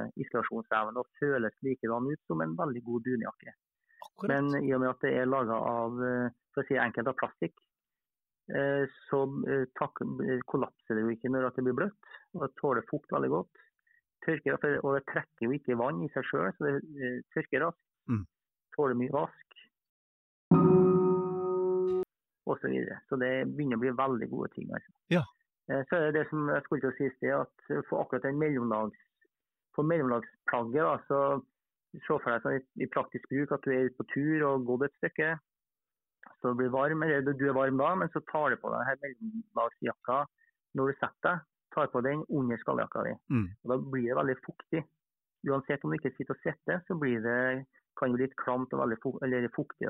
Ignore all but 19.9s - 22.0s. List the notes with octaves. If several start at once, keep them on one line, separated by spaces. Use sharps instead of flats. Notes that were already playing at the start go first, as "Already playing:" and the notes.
F#3 D#6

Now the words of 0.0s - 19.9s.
isolasjonsevne og føles likedan ut som en veldig god dunjakke. Akkurat. Men i og med at det er laga av for å si enkelt av plastikk, eh, så tak, kollapser det jo ikke når det blir bløtt. og Det tåler fukt veldig godt. Tørker, og det trekker jo ikke vann i seg sjøl, så det eh, tørker raskt. Mm. Tåler mye vask